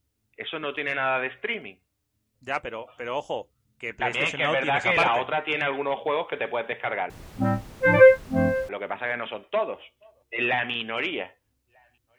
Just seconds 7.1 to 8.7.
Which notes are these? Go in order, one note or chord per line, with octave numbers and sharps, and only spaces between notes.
A2 G3 C4
A2 F3 D4 C5
D5
C5
G2 F3 A3 C4 C5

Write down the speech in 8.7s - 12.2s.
Lo que pasa es que no son todos. Es la minoría.